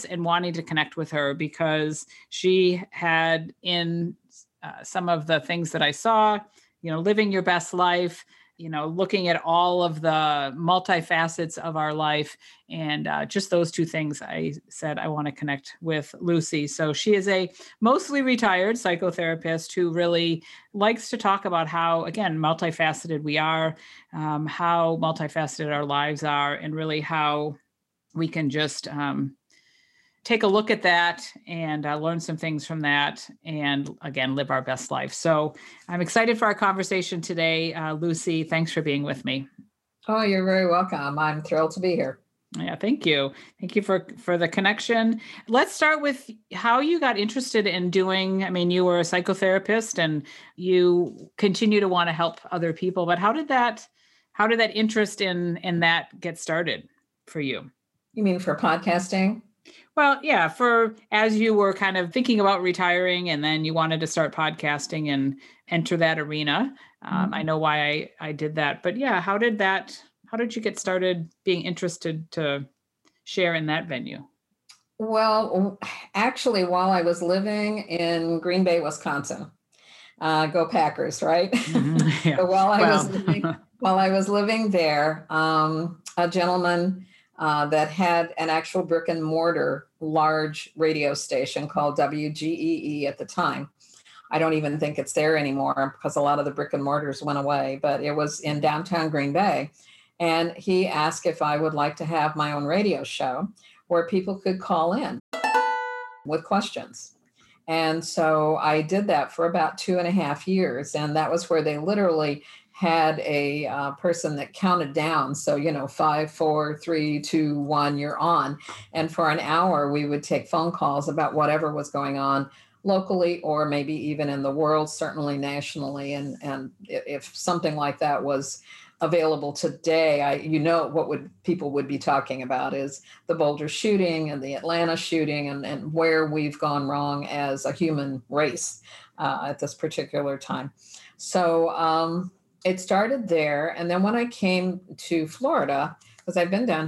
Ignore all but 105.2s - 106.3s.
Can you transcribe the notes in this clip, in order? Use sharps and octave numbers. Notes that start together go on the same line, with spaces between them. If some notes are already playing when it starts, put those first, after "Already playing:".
E5
A5
B4